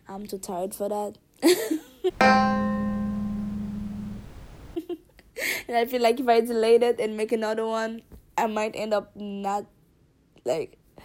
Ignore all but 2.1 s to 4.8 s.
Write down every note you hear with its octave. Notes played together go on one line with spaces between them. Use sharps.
D1 G#3 C4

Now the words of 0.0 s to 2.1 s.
I'm too tired for that.